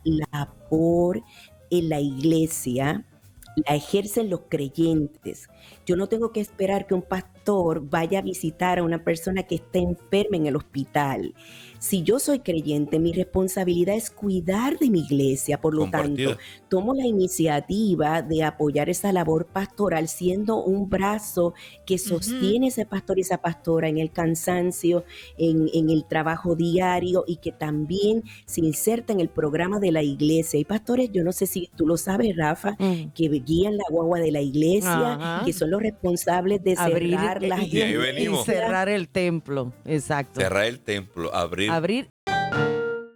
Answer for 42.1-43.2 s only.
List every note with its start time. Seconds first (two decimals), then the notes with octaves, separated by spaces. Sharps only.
42.27 E1 G4 G5
42.52 A2 D3 A#3 F6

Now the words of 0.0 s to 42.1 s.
labor en la iglesia la ejercen los creyentes. Yo no tengo que esperar que un, pas- pastor vaya a visitar a una persona que está enferma en el hospital. Si yo soy creyente, mi responsabilidad es cuidar de mi iglesia. Por lo Compartida. tanto, tomo la iniciativa de apoyar esa labor pastoral, siendo un brazo que sostiene ese pastor y esa pastora en el cansancio, en, en el trabajo diario y que también se inserta en el programa de la iglesia. Hay pastores, yo no sé si tú lo sabes, Rafa, Mm. que guían la guagua de la iglesia, Ajá. que son los responsables de Abrir cerrar y, Y ahí y venimos. cerrar el templo. Exacto. Cerrar el templo, abrir, Abrir